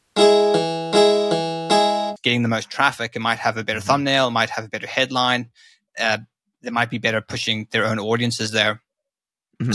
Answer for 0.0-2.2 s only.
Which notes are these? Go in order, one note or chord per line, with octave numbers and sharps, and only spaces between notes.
G#3 E4 G#4
E3
G#3 E4 G#4
E3
G#3 E4 G#4